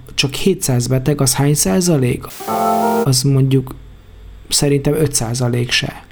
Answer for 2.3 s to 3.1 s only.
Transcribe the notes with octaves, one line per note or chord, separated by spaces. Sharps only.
G4
A2 F3 A4
A4
A#4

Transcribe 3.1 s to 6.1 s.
Az mondjuk szerintem 5 százalék se.